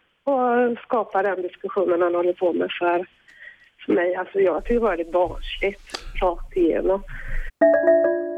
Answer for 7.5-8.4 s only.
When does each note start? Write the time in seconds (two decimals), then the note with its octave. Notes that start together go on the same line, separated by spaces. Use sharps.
7.61 D4 E5
7.74 D5
7.83 F4 E5
8.04 F4 D5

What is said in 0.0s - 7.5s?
och skapa den diskussionen han håller på med för, för mig. Alltså jag tycker bara det är barnsligt rakt igenom.